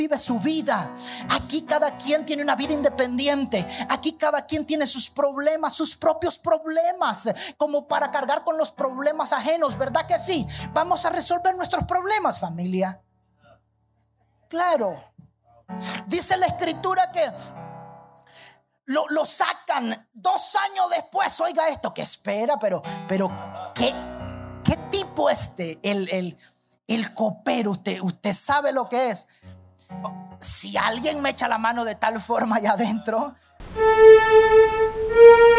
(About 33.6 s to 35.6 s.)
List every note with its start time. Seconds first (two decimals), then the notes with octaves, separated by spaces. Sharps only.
33.79 A4
35.14 A#4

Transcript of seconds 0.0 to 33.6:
vive su vida. Aquí cada quien tiene una vida independiente. Aquí cada quien tiene sus problemas, sus propios problemas, como para cargar con los problemas ajenos, ¿verdad que sí? Vamos a resolver nuestros problemas, familia. Claro. Dice la escritura que lo, sacan dos años después. Oiga esto, que espera, pero, pero ¿qué, qué tipo este? El, el, el copero, usted, usted sabe lo que es. Si alguien me echa la mano de tal forma allá adentro,